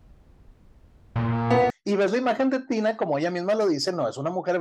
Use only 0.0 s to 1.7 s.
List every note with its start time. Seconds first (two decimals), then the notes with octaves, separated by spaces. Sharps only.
1.16 A#2
1.50 B3